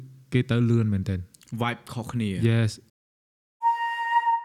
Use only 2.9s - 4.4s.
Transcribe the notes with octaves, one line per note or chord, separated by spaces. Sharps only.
A#5